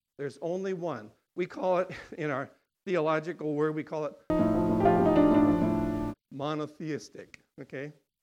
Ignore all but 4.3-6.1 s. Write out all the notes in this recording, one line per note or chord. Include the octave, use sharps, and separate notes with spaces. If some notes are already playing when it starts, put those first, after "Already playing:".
Already playing: F3 D#4
A2
F3
A2
G4
F3 F4
G4
A2
D#4
F3 D4
A2 D4
F3
A2